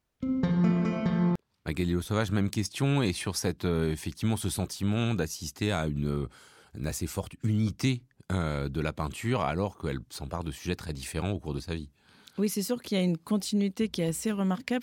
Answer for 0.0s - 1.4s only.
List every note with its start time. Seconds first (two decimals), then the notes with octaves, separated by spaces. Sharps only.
0.23 C4
0.43 F3
0.64 A3
0.85 A3
1.06 F3